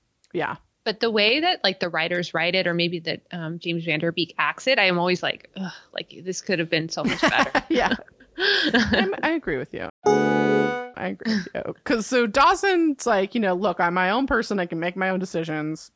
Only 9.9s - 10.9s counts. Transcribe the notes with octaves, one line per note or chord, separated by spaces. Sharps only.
D2 B3 G#4 F#5